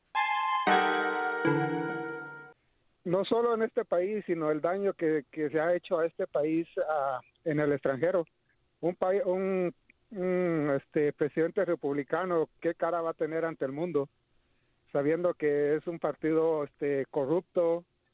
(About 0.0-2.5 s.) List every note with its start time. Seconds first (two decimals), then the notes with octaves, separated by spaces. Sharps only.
0.15 G#5 A5 C6
0.67 G3 D#4 G4 A4 A#4 F#5 G#6
1.45 D3 E3